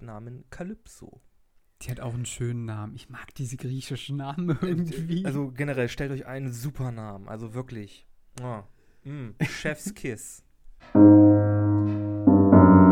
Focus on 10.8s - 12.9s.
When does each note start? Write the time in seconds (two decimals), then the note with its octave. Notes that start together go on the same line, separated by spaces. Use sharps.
10.95 G#2
12.27 G2
12.52 F#2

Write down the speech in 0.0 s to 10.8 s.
Namen Kalypso. Die hat auch einen schönen Namen. Ich mag diese griechischen Namen irgendwie. Also generell, stellt euch einen super Namen, also wirklich. Oh, mm, Chef's Kiss.